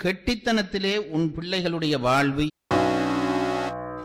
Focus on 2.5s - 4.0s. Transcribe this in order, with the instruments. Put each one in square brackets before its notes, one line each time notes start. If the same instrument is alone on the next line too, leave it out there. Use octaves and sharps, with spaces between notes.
[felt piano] B1 [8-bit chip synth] C#4 D4 F#4